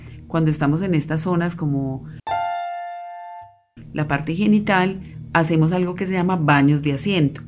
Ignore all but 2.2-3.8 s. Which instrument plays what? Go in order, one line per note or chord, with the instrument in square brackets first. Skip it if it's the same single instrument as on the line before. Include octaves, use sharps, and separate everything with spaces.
[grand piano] F5 G5 A5